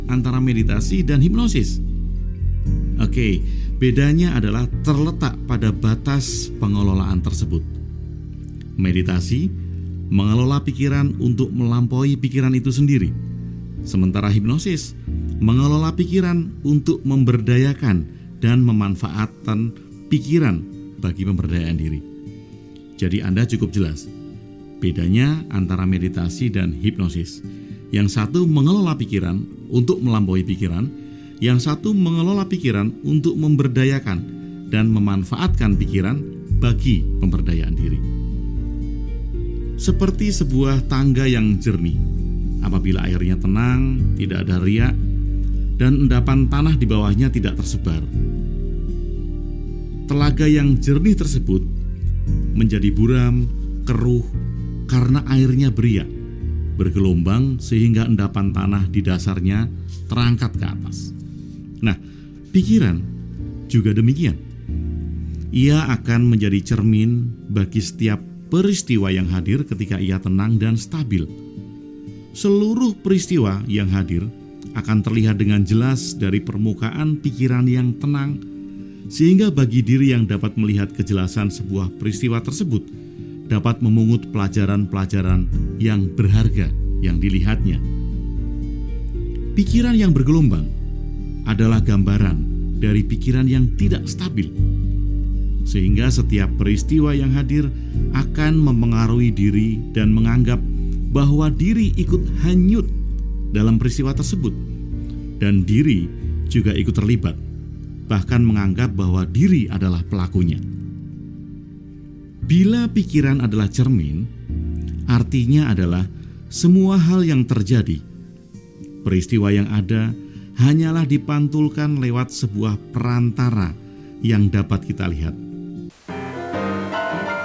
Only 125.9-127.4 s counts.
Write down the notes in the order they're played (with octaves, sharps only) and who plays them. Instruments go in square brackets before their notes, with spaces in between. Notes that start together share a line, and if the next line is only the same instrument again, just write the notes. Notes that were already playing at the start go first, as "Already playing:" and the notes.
[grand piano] F#1 C3 G5
F4 B4
G1 G2 D#4 A#4 C5 D#6
E5 F5 A5 A#5 C6 F#6
F2 G#2 G3
D5 A#5 F6 C7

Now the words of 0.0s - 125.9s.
antara meditasi dan hipnosis? Oke, bedanya adalah terletak pada batas pengelolaan tersebut. Meditasi mengelola pikiran untuk melampaui pikiran itu sendiri. Sementara hipnosis mengelola pikiran untuk memberdayakan dan memanfaatkan pikiran bagi pemberdayaan diri. Jadi Anda cukup jelas bedanya antara meditasi dan hipnosis. Yang satu mengelola pikiran untuk melampaui pikiran, yang satu mengelola pikiran untuk memberdayakan dan memanfaatkan pikiran bagi pemberdayaan diri seperti sebuah tangga yang jernih. Apabila airnya tenang, tidak ada riak, dan endapan tanah di bawahnya tidak tersebar. Telaga yang jernih tersebut menjadi buram, keruh, karena airnya beriak, bergelombang sehingga endapan tanah di dasarnya terangkat ke atas. Nah, pikiran juga demikian. Ia akan menjadi cermin bagi setiap peristiwa yang hadir ketika ia tenang dan stabil. Seluruh peristiwa yang hadir akan terlihat dengan jelas dari permukaan pikiran yang tenang, sehingga bagi diri yang dapat melihat kejelasan sebuah peristiwa tersebut dapat memungut pelajaran-pelajaran yang berharga yang dilihatnya. Pikiran yang bergelombang adalah gambaran dari pikiran yang tidak stabil sehingga setiap peristiwa yang hadir akan mempengaruhi diri dan menganggap bahwa diri ikut hanyut dalam peristiwa tersebut, dan diri juga ikut terlibat, bahkan menganggap bahwa diri adalah pelakunya. Bila pikiran adalah cermin, artinya adalah semua hal yang terjadi, peristiwa yang ada hanyalah dipantulkan lewat sebuah perantara yang dapat kita lihat